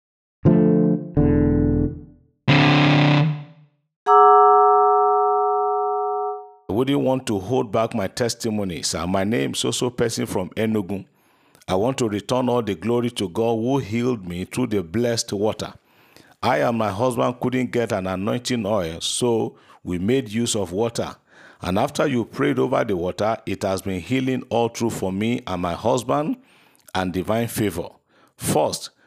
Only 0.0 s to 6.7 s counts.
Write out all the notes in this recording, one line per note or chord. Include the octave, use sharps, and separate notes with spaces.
D3 F3 A3
E1 E2 D3
D3 C4
G#4 F#5 A#5 D6 E6